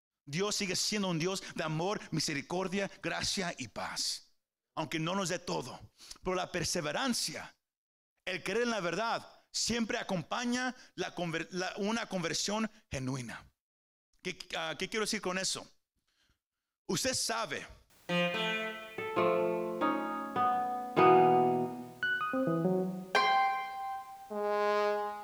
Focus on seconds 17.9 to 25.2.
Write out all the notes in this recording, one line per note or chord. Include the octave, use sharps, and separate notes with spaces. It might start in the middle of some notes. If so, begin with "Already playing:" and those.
F3
A3
A4
F3 A3
C#4 D#4
B3
B2 E3 A#3 B3
F#6
D#6
C4
E3
F#3
G5 C6
G#3